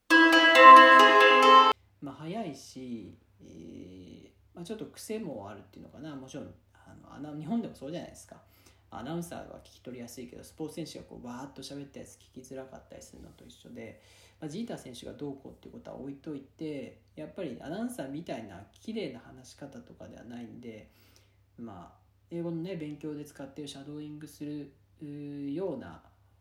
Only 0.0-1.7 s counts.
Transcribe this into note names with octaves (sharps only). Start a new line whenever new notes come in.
E4
E4
C4
E4
G#4
C4
A4